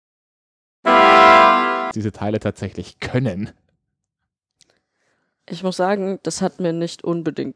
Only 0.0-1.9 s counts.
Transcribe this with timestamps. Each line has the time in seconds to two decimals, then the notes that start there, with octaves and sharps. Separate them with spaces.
0.87 G3 A3 B3 E4 F4 G4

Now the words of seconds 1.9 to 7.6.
diese Teile tatsächlich können. Ich muss sagen, das hat mir nicht unbedingt